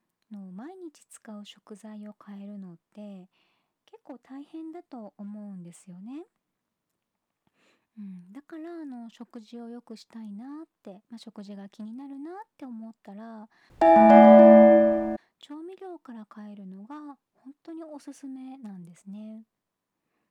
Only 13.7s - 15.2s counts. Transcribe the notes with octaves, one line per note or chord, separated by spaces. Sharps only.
E4 E5 G#5
A3
A3 D5 F#5
A3
E4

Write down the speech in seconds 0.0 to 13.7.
の毎日使う食材を変えるのって結構大変だと思うんですよね。うん、だからあの食事を良くしたいなって、まあ、食事が気になるなって思ったら